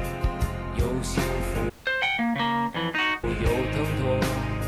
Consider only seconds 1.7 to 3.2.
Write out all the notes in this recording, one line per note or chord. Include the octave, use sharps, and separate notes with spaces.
C5
F#5 G5
A#3
C#3 A#3
F2 E3
D#4 F#4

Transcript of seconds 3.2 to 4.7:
有疼痛